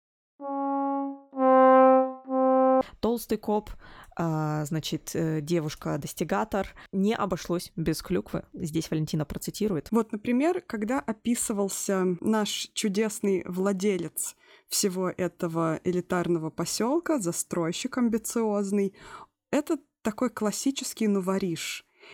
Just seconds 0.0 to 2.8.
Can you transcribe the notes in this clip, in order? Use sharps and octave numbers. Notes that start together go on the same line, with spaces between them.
C#4
C4
C4